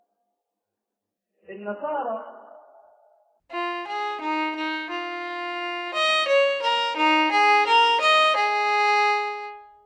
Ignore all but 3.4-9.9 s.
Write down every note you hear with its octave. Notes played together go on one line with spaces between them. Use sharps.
F4
G#4
D#4
D#4
F4
D#5
C#5
A#4
D#4
G#4
A#4
D#5
G#4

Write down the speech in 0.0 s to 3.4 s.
النصارى